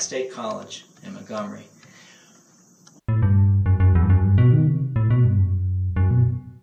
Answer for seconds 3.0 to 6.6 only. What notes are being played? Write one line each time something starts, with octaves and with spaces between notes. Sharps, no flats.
A2
G2
F#2
F#2
E2
G2
F#2
G2
B2
D#3
C3
A2
B2
G2
F#2
F#2
B2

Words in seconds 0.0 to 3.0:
State College in Montgomery,